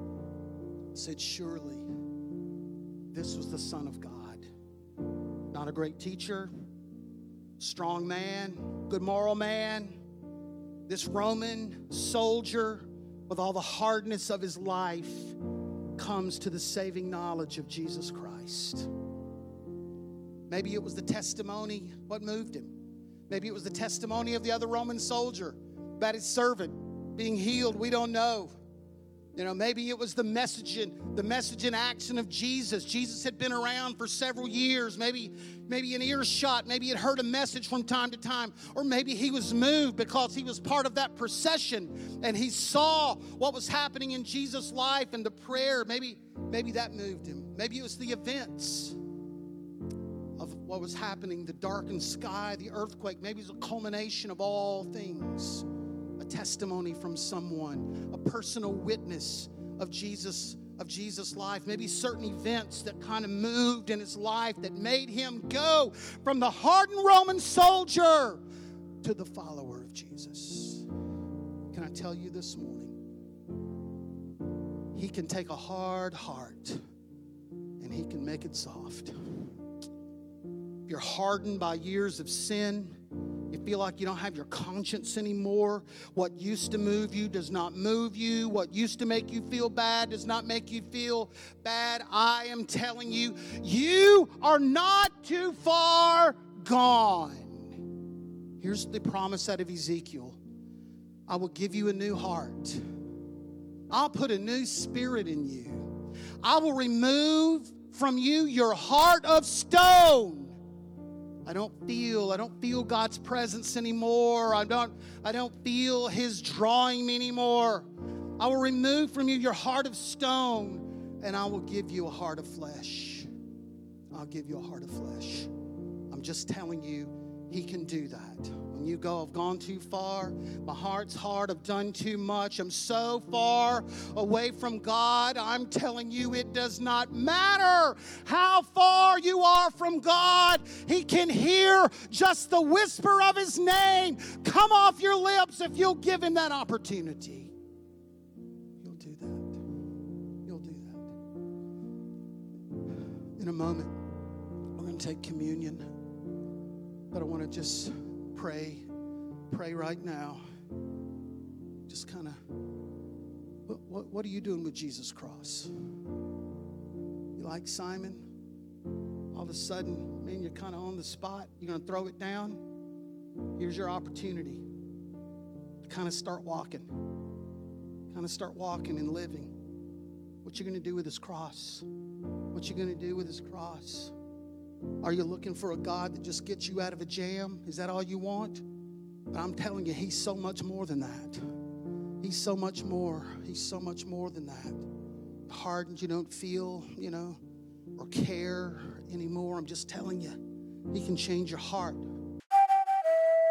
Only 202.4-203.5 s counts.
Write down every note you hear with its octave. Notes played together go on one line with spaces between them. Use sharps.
G5
G5
G5
E5